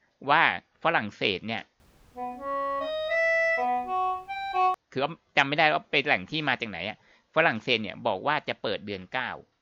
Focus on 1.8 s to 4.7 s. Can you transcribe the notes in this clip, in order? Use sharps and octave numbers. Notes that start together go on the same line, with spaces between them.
B3
C#4
D#5
E5
B3
F#4
G5
F#4